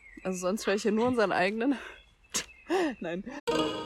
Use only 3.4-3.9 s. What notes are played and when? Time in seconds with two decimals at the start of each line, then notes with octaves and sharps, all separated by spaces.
3.48 A#4
3.51 D#4
3.55 C5
3.59 G#4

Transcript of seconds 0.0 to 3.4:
also sonst höre ich ja nur unseren eigenen. Nein,